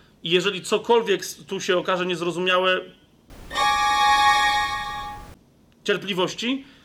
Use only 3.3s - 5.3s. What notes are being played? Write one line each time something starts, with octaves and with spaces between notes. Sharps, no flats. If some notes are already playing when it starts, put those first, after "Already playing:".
G#5 C#6 D6 A#6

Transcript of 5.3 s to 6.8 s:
cierpliwości,